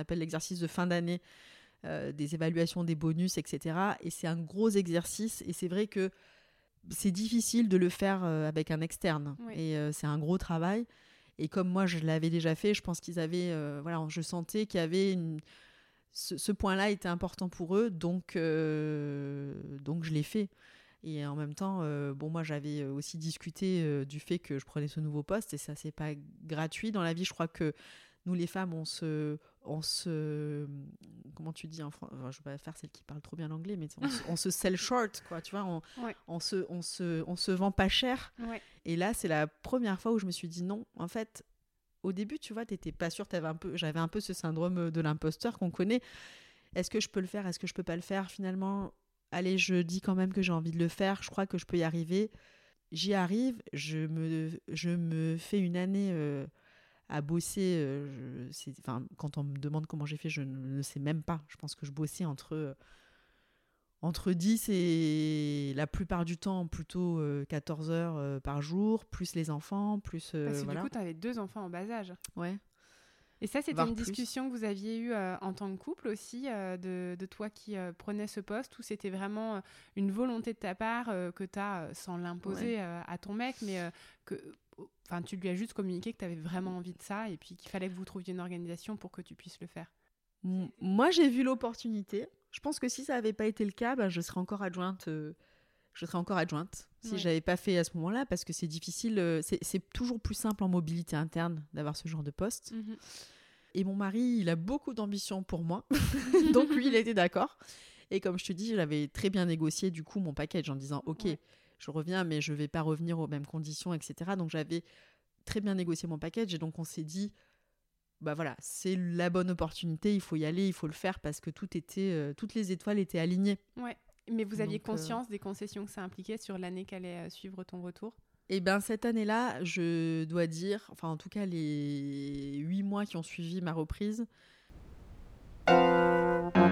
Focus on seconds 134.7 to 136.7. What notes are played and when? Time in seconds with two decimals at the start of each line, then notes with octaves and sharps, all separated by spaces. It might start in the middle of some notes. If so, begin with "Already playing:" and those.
135.67 F3 C4 B4 F5 F#5
136.55 F#2 F3